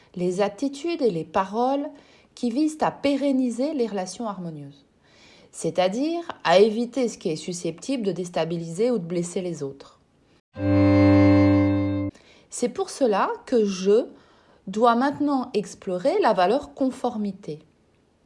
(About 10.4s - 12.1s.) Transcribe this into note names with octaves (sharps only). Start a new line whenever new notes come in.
G2 C5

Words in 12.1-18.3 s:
C'est pour cela que je dois maintenant explorer la valeur conformité.